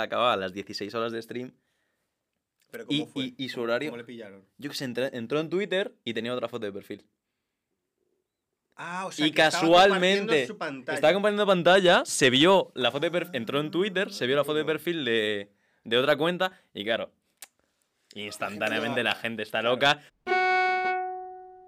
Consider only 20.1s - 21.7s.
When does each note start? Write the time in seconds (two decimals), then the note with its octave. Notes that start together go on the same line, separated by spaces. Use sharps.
20.27 F#4